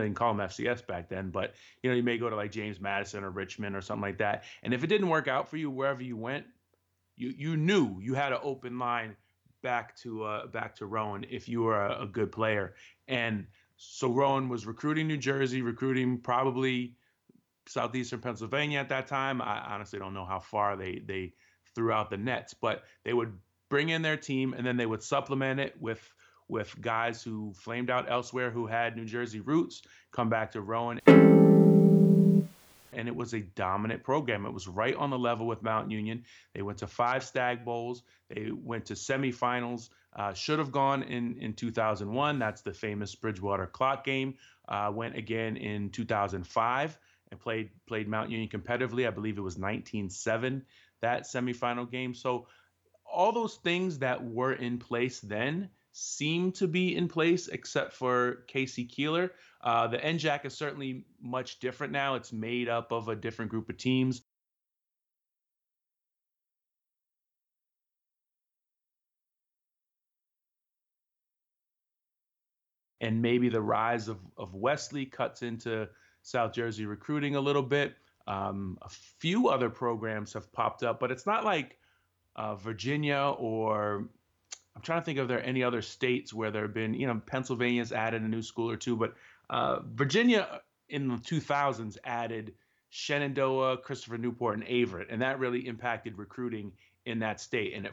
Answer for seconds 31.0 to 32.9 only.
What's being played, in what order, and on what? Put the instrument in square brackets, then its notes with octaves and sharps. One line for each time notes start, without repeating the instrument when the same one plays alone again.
[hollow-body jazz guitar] E3 G3 G#3 C4 C#4 A4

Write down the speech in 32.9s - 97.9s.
and it was a dominant program. It was right on the level with Mount Union. They went to five Stagg Bowls. They went to semifinals. Uh, should have gone in in 2001. That's the famous Bridgewater clock game. Uh, went again in 2005 and played played Mount Union competitively. I believe it was 19-7 that semifinal game. So all those things that were in place then seem to be in place, except for K.C. Keeler. Uh, the NJAC is certainly much different now. It's made up of a different group of teams. And maybe the rise of, of Wesley cuts into South Jersey recruiting a little bit. Um, a few other programs have popped up, but it's not like uh, Virginia or I'm trying to think if there are any other states where there have been, you know, Pennsylvania's added a new school or two, but uh, Virginia in the 2000s added Shenandoah, Christopher Newport, and Averett, and that really impacted recruiting in that state, and it